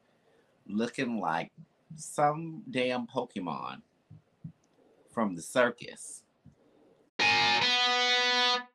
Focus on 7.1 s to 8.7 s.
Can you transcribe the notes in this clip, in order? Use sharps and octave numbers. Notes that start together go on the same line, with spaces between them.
A#4 G#5
B3